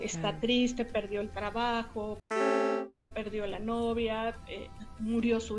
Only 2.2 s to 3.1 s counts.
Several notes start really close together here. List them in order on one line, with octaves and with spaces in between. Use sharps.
A3 G4 C#4 C4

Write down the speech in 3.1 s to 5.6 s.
perdió la novia, eh, murió su